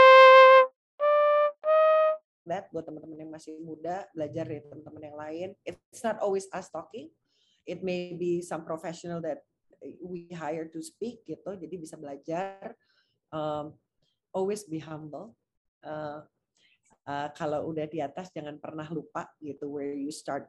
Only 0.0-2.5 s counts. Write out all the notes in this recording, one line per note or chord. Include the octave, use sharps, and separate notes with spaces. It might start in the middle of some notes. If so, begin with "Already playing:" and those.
Already playing: C5
D5
D#5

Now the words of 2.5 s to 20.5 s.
that buat teman-teman yang masih muda, belajar dari teman-teman yang lain. It's not always us talking. It may be some professional that we hire to speak gitu, jadi bisa belajar um, always be humble. Uh, uh, kalau udah di atas jangan pernah lupa gitu where you start